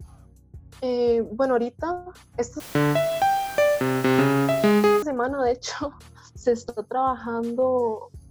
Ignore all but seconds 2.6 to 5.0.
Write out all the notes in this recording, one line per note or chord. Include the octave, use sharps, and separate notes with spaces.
D3
E5
G5
D5
C3
C3
C#3
E5
G#3
G#4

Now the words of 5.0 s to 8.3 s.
semana de hecho, se está trabajando